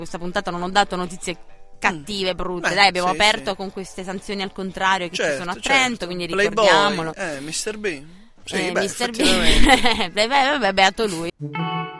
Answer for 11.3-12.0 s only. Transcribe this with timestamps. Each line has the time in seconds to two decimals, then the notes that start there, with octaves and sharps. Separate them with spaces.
11.40 D3
11.55 E3 F#4 A4
11.71 E3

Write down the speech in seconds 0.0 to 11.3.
questa puntata, non ho dato notizie cattive, brutte. Eh, dai, abbiamo sì, aperto sì. con queste sanzioni al contrario che ci Certo, sono a certo. Trento, quindi Playboy, ricordiamolo. Eh, Mr. B. Sì, Eh, beh, Mr. effettivamente. B. Beh, beh, vabbè, beato lui.